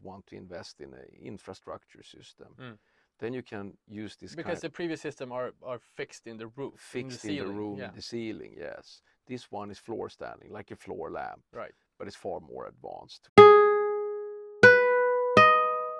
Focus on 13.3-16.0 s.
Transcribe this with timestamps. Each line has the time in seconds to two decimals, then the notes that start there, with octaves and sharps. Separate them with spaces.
13.38 G#4
14.63 B4
15.37 D#5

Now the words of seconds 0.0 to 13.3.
want to invest in an infrastructure system. Mm. Then you can use this Because the previous system are are fixed in the roof, fixed in in the, the, ceiling. room, Yeah, the ceiling, yes. This one is floor standing, like a floor lamp, right. but it's far more advanced.